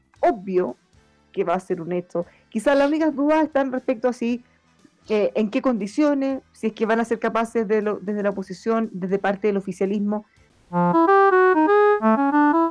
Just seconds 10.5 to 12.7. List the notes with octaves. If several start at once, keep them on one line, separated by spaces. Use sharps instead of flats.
F3
E4
G4
F#4
D#4
G#4
A3
C#4
D4
E4